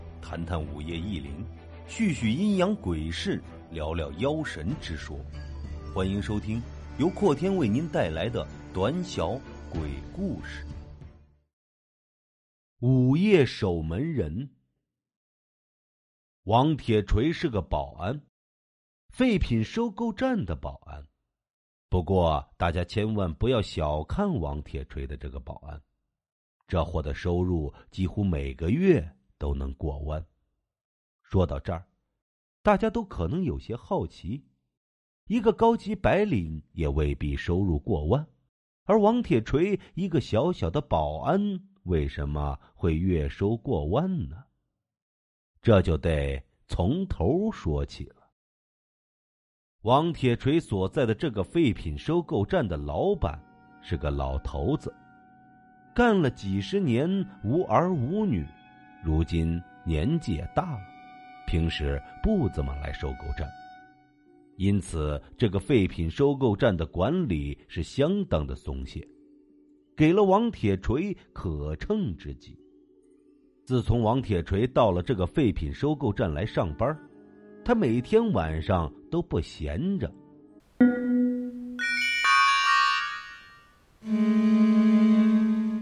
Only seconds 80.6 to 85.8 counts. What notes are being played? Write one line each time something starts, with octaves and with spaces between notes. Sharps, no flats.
B3
F#6 A#6 D7
C#7 D7 F#7
C#6 D#6 F#6 G6 A6 D7
G#6 F7
C#6 D6 F6 A#6
G#3 A3